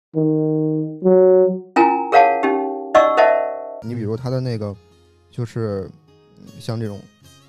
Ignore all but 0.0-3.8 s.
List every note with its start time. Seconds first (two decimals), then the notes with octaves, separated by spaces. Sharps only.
0.16 D#3
1.04 F#3
1.76 C#4 E4 F4 A#4 G#5 A#5
2.12 G#4 A#4 C#5 F5 F#5 A5
2.43 C#4 D#4 G4
2.94 D#4 D5 D#5 F#5 C#6 E6
3.17 A#4 C5 D#5 E5 F#5 A5